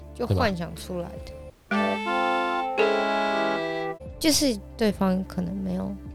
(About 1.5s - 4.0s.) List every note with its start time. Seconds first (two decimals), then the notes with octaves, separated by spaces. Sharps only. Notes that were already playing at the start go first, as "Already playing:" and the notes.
1.71 G2 G#3 A3 G4 A4 D5
2.06 C4 F4
2.78 G#3 C#4 E4 G#4 A4
3.30 E3 G4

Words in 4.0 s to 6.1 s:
就是对方可能没有